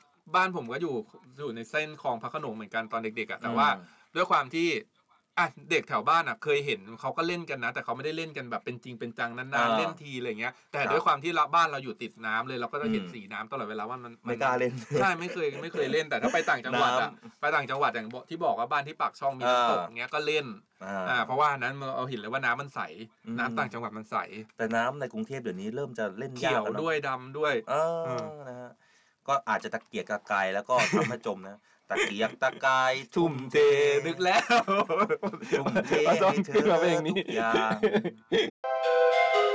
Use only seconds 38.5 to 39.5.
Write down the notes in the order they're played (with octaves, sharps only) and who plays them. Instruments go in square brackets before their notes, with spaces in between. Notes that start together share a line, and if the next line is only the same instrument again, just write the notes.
[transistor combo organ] C5 E5 G5
[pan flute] B4
F5
G#4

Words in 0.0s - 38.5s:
บ้านผมก็อยู่อยู่ในเส้นคลองพระโขนงเหมือนกันตอนเด็กๆอะแต่อืมว่าด้วยความที่อะเด็กแถวบ้านอะเคยเห็นเขาก็เล่นกันนะ แต่เขาไม่ได้เล่นกันแบบเป็นจริงเป็นจังนานอ่าๆเล่นทีอะไรเงี้ย แต่ครับด้วยความที่เราบ้านเราอยู่ติดน้ำเลยเราก็จะเห็นอืมสีน้ำตลอดเวลาว่ามันไม่กล้าเล่นใช่ไม่เคยไม่เคยเล่นแต่ถ้าไปต่างจังหวัดอะน้ไปต่างจังหวัดอย่างที่บอกว่าบ้านที่ปากช่องมีน้ำตกอ่าอย่างเงี้ยก็เล่นอ่าอ่าเพราะว่าอันนั้นเราเห็นเลยว่าน้ำมันใสอืมน้ำต่างจังหวัดมันใสแต่น้ำในกรุงเทพเดี๋ยวนี้เริ่มจะเล่นเขียากยวแล้วเนอะด้วยดำด้วยเอออืมนะฮะก็อาจจะตะเกียกตะกายแล้วก็ทำให้จมนะตะเกียกตะกายทุ่มเทนึกแล้วทุ่มเทเราต้องให้เธขึ้นมาเพลงอนี้ทุกอย่าง